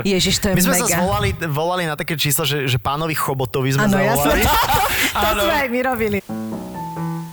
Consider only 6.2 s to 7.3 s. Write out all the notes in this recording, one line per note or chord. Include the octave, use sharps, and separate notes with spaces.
A2
B1
E3 A5
E3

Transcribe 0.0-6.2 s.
Ježiš, to je My sme sa mega. zvolali, volali na také čísla, že, že pánovi Chobotovi sme Áno, ja som... zavolali. to sme aj my robili.